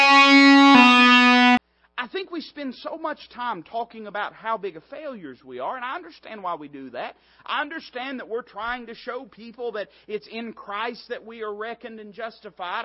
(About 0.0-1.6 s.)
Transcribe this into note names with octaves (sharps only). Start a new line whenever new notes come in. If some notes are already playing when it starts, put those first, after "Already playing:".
Already playing: C#4
B3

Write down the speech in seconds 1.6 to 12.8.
I think we spend so much time talking about how big of failures we are, and I understand why we do that. I understand that we're trying to show people that it's in Christ that we are reckoned and justified.